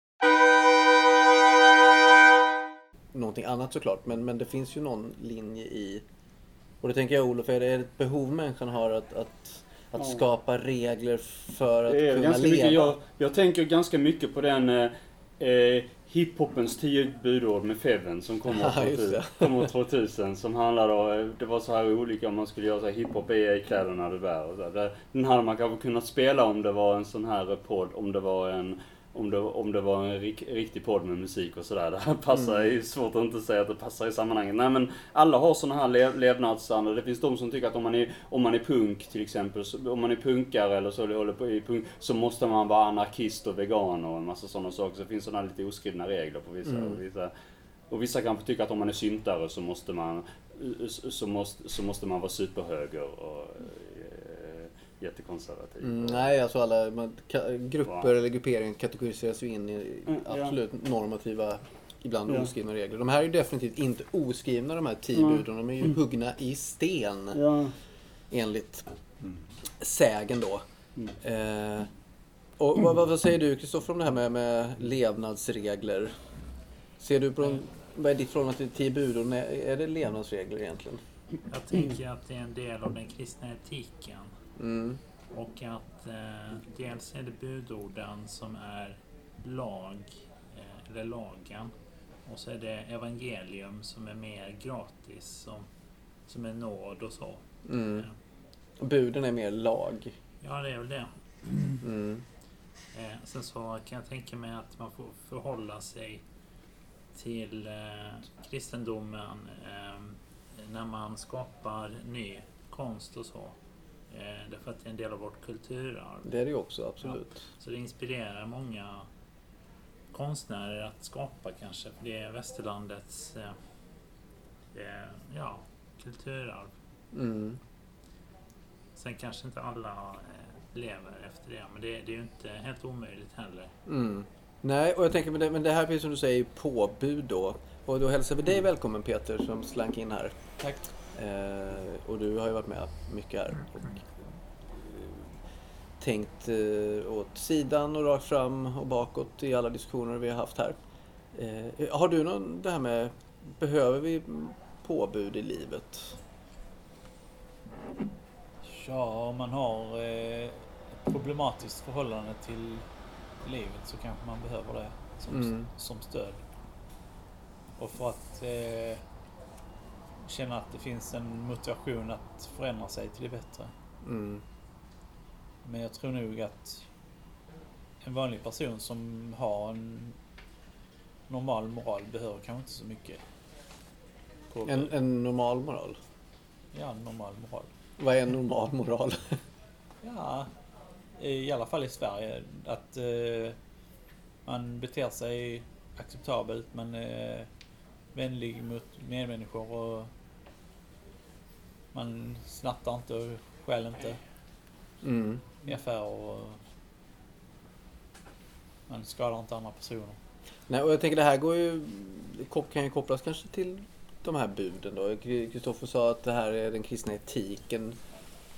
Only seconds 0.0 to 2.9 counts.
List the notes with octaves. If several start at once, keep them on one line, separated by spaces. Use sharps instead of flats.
D#4 B4 G5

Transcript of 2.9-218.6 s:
någonting annat såklart. Men, men det finns ju någon linje i... Och det tänker jag Olof, är det ett behov människan har att, att, att Ja. skapa regler för att kunna leva? jag, jag tänker ganska mycket på den eh, hiphopens tio budord med Feven som Ja, just 2000, det. kommer 2000 som handlar då, eh, det var så här olika om man skulle göra så här hiphop är i kläderna du bär och så där. Den hade man kanske kunnat spela om det var en sån här podd, om det var en om det, om det var en rik, riktig podd med musik och sådär. Det passar, Mm. svårt att inte säga att det passar i sammanhanget. Nej men alla har såna här lev, levnadsstandarder. Det finns de som tycker att om man är, om man är punk till exempel, så, om man är punkare eller så, eller håller på i punk, så måste man vara anarkist och vegan och en massa sådana saker. Så det finns sådana lite oskrivna regler på vissa. Mm. Vissa och vissa kanske tycker att om man är syntare så måste man, så måste, så måste man vara superhöger och jättekonservativ. Mm, nej, alltså alla man, ka, grupper Ja. eller grupperingar kategoriseras ju in i Mm, ja. absolut normativa, ibland Ja. oskrivna regler. De här är ju definitivt inte oskrivna de här tio buden. De är ju huggna i sten Ja. enligt Mm. sägen då. Mm. Eh, och vad, vad säger du Kristoffer om det här med, med levnadsregler? Ser du på de, vad är ditt förhållande till tio budorden? Är, är det levnadsregler egentligen? Jag tänker att det är en del av den kristna etiken. Mm. Och att eh, dels är det budorden som är lag, eh, eller lagen. Och så är det evangelium som är mer gratis, som, som är nåd och så. Mm. Eh, Buden är mer lag. Ja, det är väl det. Mm. Eh, sen så kan jag tänka mig att man får förhålla sig till eh, kristendomen eh, när man skapar ny konst och så. Eh, därför att det är en del av vårt kulturarv. Det är det ju också, absolut. Så det inspirerar många konstnärer att skapa kanske. För det är västerlandets eh, eh, ja, kulturarv. Mm. Sen kanske inte alla eh, lever efter det. Men det, det är ju inte helt omöjligt heller. Mm. Nej, och jag tänker, men det, men det här precis som du säger, påbud då. Och då hälsar vi dig välkommen Peter som slank in här. Tack. Eh, och du har ju varit med mycket här. Och, eh, tänkt eh, åt sidan och rakt fram och bakåt i alla diskussioner vi har haft här. Har du någon, det här med, behöver vi påbud i livet? Ja, om man har eh, problematiskt förhållande till livet så kanske man behöver det som, Mm. som stöd. Och för att eh, känna att det finns en motivation att förändra sig till det bättre. Mm. Men jag tror nog att en vanlig person som har en normal moral behöver kanske inte så mycket. En, en normal moral? Ja, en normal moral. Vad är en normal moral? Ja, i alla fall i Sverige. Att eh, man beter sig acceptabelt, man är vänlig mot medmänniskor och man snattar inte och stjäl inte Mm. i affärer och man skadar inte andra personer. Nej, och jag tänker det här går ju, kan ju kopplas kanske till de här buden då. Kristoffer sa att det här är den kristna etiken.